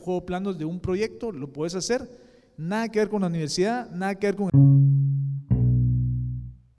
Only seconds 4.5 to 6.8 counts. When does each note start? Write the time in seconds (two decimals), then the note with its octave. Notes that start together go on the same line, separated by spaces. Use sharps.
4.54 C#3
5.51 B1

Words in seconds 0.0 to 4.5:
juego de planos de un proyecto, lo puedes hacer. Nada que ver con la universidad, nada que ver con